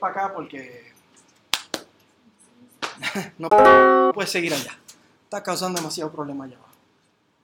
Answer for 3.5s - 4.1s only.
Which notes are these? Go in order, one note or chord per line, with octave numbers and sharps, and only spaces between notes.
G#3
C4
F#4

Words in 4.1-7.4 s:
puedes seguir allá. Está causando demasiado problema allá abajo.